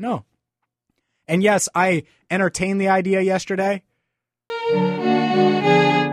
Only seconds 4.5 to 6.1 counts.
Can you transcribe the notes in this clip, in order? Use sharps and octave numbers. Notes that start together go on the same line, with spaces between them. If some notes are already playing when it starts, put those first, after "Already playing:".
Already playing: A#4
D3 F#3 D4
D#3 A#3 D4 F#4
D#3 G#3 D4
D3 F3 B3 D4 G#4